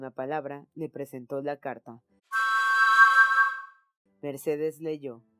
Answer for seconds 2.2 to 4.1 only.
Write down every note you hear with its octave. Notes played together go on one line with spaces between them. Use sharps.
C#6 E6 G6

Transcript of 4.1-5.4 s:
Mercedes leyó.